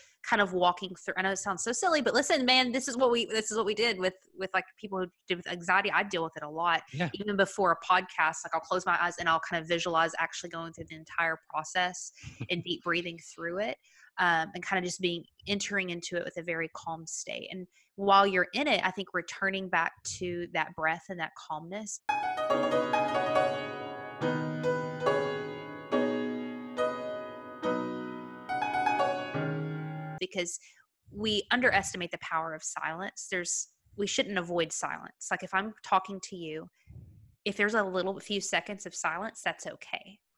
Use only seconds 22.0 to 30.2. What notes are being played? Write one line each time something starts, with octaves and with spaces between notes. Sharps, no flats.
G#5
F#5
D#5
C#3 B3 D#4 G#4 C#5
C#5
B4 D#5
D#5 G#5
D#5
C#5 F#5
D#5
C#5 F#5
D#3 B3 D#4 B4
B4
B4
G#4 C#5
B2 B3 D#4 G#4 C#5
B4 D#5
B2 F#3 D#4 B4 D#5
F#5
G#5
F#5
G#5
C#5 F#5
D#3 G#3 C#4